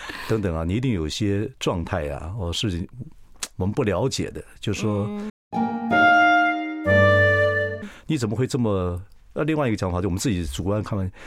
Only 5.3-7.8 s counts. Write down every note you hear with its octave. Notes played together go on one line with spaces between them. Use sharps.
A#3 G5 G#5
D#4 G4 C#5 F5
G2 A3 D5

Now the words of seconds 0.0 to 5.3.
等等啊，你一定有一些状态啊，哦，是我们不了解的。就是说